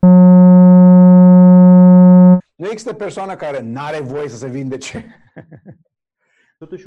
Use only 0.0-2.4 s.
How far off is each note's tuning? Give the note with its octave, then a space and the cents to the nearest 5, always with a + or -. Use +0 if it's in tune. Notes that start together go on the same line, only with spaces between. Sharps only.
F#3 -35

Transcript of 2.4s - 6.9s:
nu există persoană care nu are voie să se vindece. Totuși